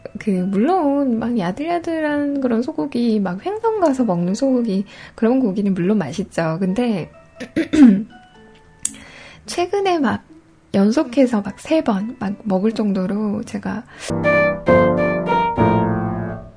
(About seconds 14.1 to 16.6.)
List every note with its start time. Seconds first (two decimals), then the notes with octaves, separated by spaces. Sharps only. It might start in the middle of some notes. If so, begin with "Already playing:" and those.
Already playing: G2 E3 A#3
14.24 D5
14.67 G1 G2 D3 F3 C5
14.98 D5
15.27 A#4
15.57 A#1 A2 F3 A#4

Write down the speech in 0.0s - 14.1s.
그 물론 막 야들야들한 그런 소고기 막 횡성 가서 먹는 소고기 그런 고기는 물론 맛있죠. 근데 최근에 막 연속해서 막 세 번 막 먹을 정도로 제가